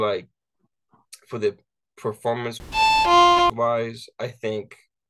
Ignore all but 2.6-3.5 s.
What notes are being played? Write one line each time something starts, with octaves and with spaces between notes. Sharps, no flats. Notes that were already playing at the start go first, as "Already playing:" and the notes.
A5
F4